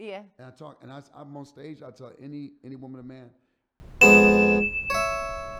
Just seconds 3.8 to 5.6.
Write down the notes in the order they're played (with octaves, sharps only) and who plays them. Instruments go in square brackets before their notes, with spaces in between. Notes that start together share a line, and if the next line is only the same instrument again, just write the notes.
[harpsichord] F2 G#3 B3 [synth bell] E7
[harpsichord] C#5 E5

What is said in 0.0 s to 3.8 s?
Yeah. And I talk, and I, am on stage. I tell any any woman or man,